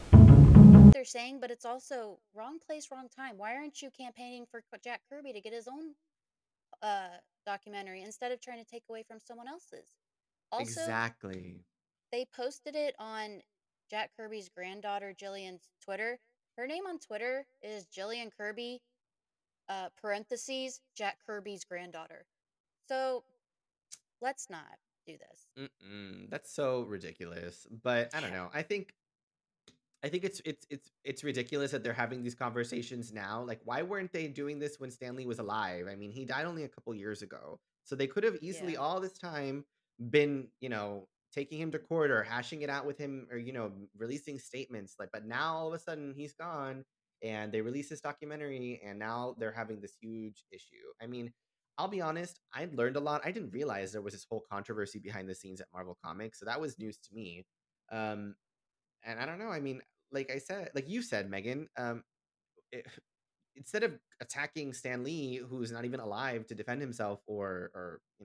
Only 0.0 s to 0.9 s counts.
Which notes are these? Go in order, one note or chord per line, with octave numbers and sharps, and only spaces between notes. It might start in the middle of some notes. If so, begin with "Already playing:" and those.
D#2 G#2 C3 A3
A1 D2 C#3
G#1 C#2
A2 D3 F#3 G#3
D#2 C#3 G3 G#3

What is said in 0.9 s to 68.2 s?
they're saying, but it's also wrong place, wrong time. Why aren't you campaigning for Jack Kirby to get his own uh documentary instead of trying to take away from someone else's? Also, exactly. They posted it on Jack Kirby's granddaughter Jillian's Twitter. Her name on Twitter is Jillian Kirby, uh, parentheses, Jack Kirby's granddaughter. So let's not do this. Mm-mm, that's so ridiculous. But I don't know. I think I think it's it's it's it's ridiculous that they're having these conversations now. Like, why weren't they doing this when Stan Lee was alive? I mean, he died only a couple years ago, so they could have easily Yeah. all this time been, you know, taking him to court or hashing it out with him, or you know, releasing statements. Like, but now all of a sudden he's gone, and they release this documentary, and now they're having this huge issue. I mean. I'll be honest, I learned a lot. I didn't realize there was this whole controversy behind the scenes at Marvel Comics, so that was news to me. Um, and I don't know. I mean, like I said, like you said, Megan, um, it, instead of attacking Stan Lee, who's not even alive to defend himself or or you